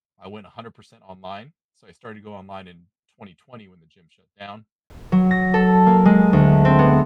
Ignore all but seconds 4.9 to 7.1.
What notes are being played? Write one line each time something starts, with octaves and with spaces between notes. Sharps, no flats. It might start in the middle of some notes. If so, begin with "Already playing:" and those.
F#3
A#6
A4
A#3
G#3
D2
C4
B3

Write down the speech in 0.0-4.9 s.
I went 100% online. So I started to go online in 2020 when the gym shut down.